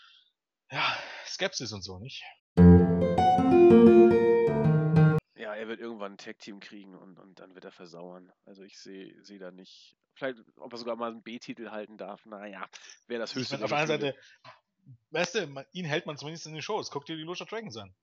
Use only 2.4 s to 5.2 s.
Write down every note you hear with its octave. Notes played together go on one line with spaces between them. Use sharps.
F2
E2
C5
F#5
C4
F4
A#3
F4
A#4
D2
D#3
D#3